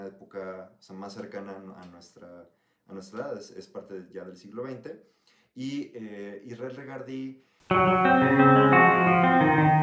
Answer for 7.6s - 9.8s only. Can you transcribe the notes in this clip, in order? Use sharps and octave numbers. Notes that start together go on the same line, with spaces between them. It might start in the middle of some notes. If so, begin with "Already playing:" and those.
F#3
F#3
C4
C#3
C4
G#3
F3 F#4
F3
F3
C4
D#3
D#3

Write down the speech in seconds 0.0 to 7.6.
época más cercana a nuestra, a nuestra edad, es, es parte ya del siglo XX. Y eh, Israel Regardi